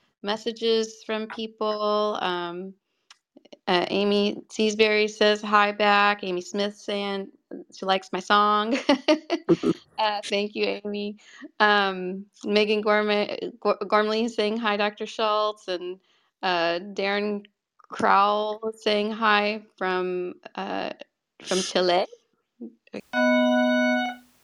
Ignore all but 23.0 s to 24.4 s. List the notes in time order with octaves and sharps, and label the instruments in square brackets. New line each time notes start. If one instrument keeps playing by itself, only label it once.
[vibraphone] B3 D#5 [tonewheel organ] F#5